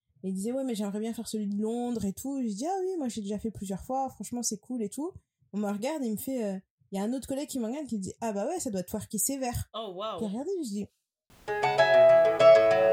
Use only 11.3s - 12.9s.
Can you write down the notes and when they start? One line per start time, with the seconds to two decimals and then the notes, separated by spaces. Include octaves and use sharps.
11.48 G#3
11.62 C#3 F#5 A5
11.78 F#3 E5 G#5
11.94 B2
12.09 E3
12.25 A2
12.39 E3 C#5 E5
12.55 A2
12.71 F#3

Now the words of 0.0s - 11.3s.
et il disait ouais, mais j'aimerais bien faire celui de Londres et tout. Et je dis ah oui, moi j'ai déjà fait plusieurs fois. Franchement, c'est cool et tout. On me regarde et il me fait, euh, il y a un autre collègue qui me regarde qui me dit ah bah ouais, ça doit te twerker sévère. Oh, waouh. regardé, je dis,